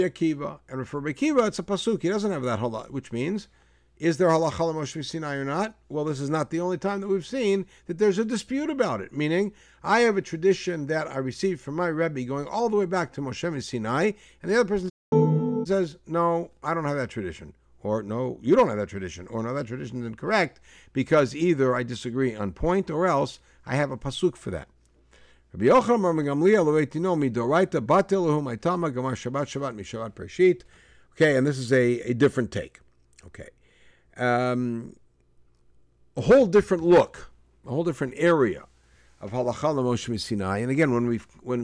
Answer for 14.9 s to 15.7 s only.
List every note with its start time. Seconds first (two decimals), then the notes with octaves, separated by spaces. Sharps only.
15.12 D#3 G#3 B3 A4